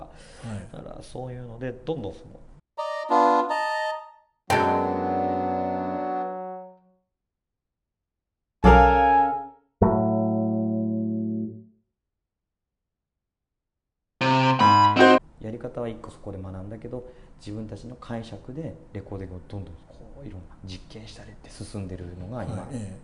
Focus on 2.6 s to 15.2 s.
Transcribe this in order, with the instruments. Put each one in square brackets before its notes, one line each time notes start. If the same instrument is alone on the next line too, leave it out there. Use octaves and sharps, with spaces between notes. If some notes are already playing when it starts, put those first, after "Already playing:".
[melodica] D5 D#5 A#5
B3 D4 F4
D#5 A5 A#5
[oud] F#2 G#3 [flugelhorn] F#3 [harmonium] B3 D4 [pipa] A4 G5
[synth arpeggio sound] B1 F#3 [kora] C#3 D5 F5 [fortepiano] A4 A#4 [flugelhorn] G#5
[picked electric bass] A2 F#3
[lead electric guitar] C3
[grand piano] G#2 [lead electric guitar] B5
[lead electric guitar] C4 [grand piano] D#4 F#4 C5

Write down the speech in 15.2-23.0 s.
やり方は一個そこで学んだけど自分たちの解釈でレコーディングをどんどんいろんな実験したりって進んでるのが今、